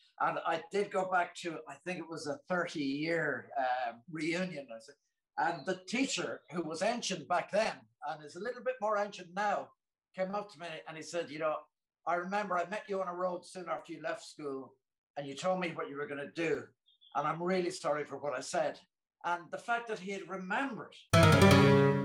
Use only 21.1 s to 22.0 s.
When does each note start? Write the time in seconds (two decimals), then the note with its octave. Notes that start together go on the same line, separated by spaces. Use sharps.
21.13 E3
21.23 D#3
21.32 C#3
21.42 G3
21.51 C#3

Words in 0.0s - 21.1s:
And I did go back to, I think it was a 30 year uh, reunion. And the teacher, who was ancient back then and is a little bit more ancient now, came up to me and he said, You know, I remember I met you on a road soon after you left school and you told me what you were going to do. And I'm really sorry for what I said. And the fact that he had remembered